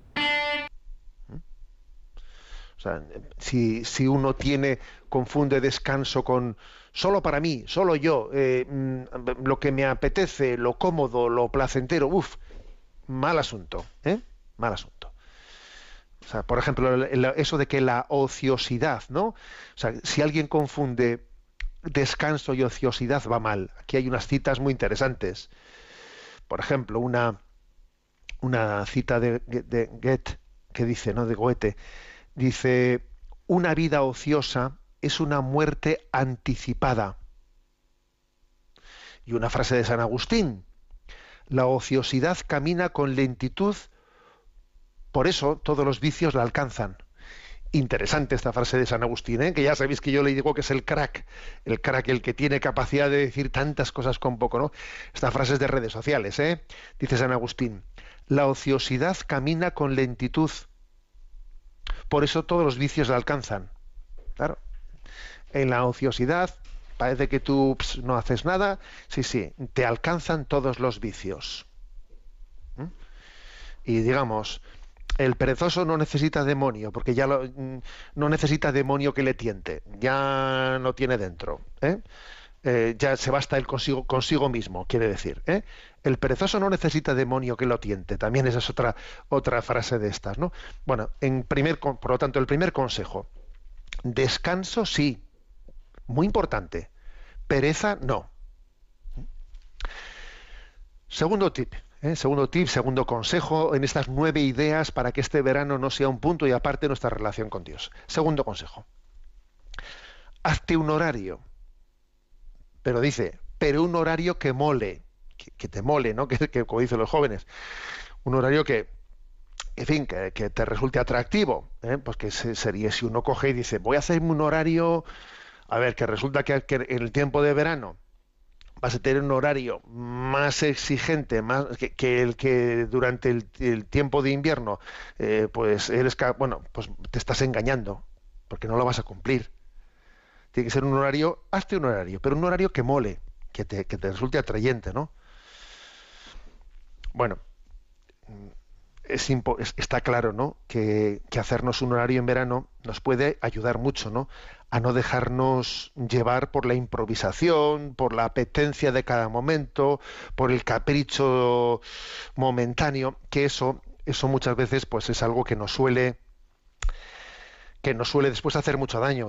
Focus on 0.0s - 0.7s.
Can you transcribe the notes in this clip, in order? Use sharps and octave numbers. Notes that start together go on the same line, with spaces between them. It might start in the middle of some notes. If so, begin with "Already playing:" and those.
D4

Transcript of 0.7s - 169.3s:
¿Mm? O sea, si, si, uno tiene, confunde descanso con solo para mí, solo yo, eh, mm, lo que me apetece, lo cómodo, lo placentero, uff, mal asunto, ¿eh? Mal asunto. O sea, por ejemplo, eso de que la ociosidad, ¿no? O sea, si alguien confunde descanso y ociosidad va mal. Aquí hay unas citas muy interesantes. Por ejemplo, una, cita de, de Goethe que dice, ¿no? De Goethe, dice, una vida ociosa es una muerte anticipada. Y una frase de San Agustín, la ociosidad camina con lentitud, por eso todos los vicios la alcanzan. Interesante esta frase de San Agustín, ¿eh? que ya sabéis que yo le digo que es el crack, el crack, el que tiene capacidad de decir tantas cosas con poco, ¿no? Esta frase es de redes sociales, ¿eh? Dice San Agustín, la ociosidad camina con lentitud, por eso todos los vicios la alcanzan. Claro, en la ociosidad parece que tú ps, no haces nada, sí, sí, te alcanzan todos los vicios. ¿Mm? Y digamos, el perezoso no necesita demonio, porque ya lo, no necesita demonio que le tiente, ya no tiene dentro. ¿eh? Eh, ya se basta él consigo, consigo mismo, quiere decir. ¿eh? El perezoso no necesita demonio que lo tiente. También esa es otra, otra frase de estas. ¿no? Bueno, en primer, por lo tanto, el primer consejo. Descanso sí, muy importante. Pereza no. Segundo tip. ¿Eh? Segundo tip, segundo consejo en estas nueve ideas para que este verano no sea un punto y aparte nuestra relación con Dios. Segundo consejo. Hazte un horario. Pero dice, pero un horario que mole, que, te mole, ¿no? Que, como dicen los jóvenes. Un horario que, en fin, que, que te resulte atractivo. ¿eh? Pues que sería si uno coge y dice, voy a hacerme un horario, a ver, que resulta que, que en el tiempo de verano vas a tener un horario más exigente más que, el que durante el, tiempo de invierno eh, pues bueno pues te estás engañando porque no lo vas a cumplir. Tiene que ser un horario hazte un horario pero un horario que mole que te, que te resulte atrayente no bueno es, está claro ¿no? Que, hacernos un horario en verano nos puede ayudar mucho ¿no? a no dejarnos llevar por la improvisación, por la apetencia de cada momento, por el capricho momentáneo, que eso, eso muchas veces pues es algo que nos suele que nos suele después hacer mucho daño.